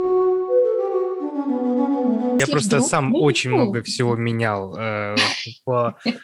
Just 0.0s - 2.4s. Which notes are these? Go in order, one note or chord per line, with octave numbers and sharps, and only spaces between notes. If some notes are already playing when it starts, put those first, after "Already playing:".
Already playing: F#4
B4
A4
G4
F#4
D4
C#4
B3
B3
C#4
B3
A3
B3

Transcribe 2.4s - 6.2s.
Я просто вдруг... сам ну, очень много всего менял э, по,